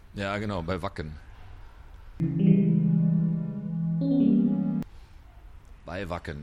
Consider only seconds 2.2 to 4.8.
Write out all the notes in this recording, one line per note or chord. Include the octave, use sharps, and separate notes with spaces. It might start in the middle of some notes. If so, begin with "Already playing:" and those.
Already playing: C#3 E3
G3
E3 G#3
C#4
B3
G3 A#3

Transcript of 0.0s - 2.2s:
Ja, genau, bei Wacken.